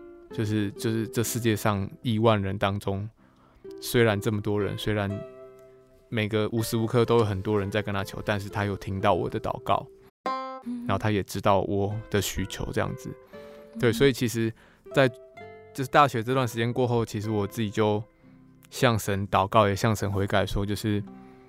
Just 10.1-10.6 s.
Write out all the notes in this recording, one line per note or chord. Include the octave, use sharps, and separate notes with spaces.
C4